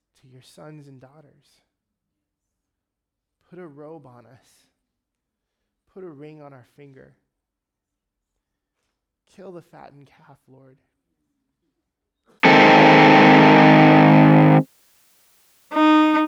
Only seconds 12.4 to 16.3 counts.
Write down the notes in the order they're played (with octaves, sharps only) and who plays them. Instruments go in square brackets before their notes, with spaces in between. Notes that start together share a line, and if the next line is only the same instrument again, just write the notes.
[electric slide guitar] D#3 G#3 C4 A4
[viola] D#4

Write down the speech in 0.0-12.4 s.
to your sons and daughters. Put a robe on us, put a ring on our finger Kill the fattened calf, Lord.